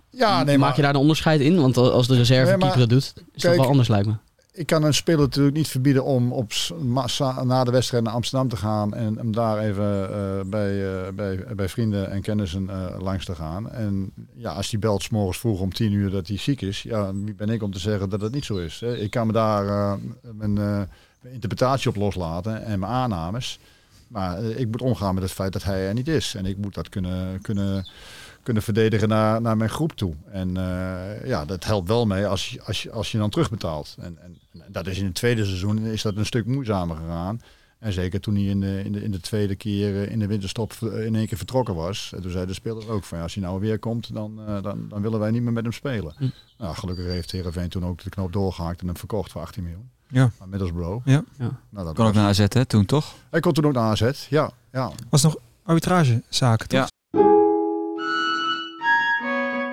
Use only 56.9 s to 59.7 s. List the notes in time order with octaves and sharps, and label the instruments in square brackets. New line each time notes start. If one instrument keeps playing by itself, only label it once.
[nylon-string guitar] E4 G4 G#4
[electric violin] E6 F#6
A#5 G#6
B3 C#5